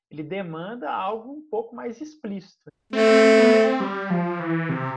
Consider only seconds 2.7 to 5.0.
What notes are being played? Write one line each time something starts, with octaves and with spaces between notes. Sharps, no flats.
A3 C4
B3
C4
G3
F3
E3
C3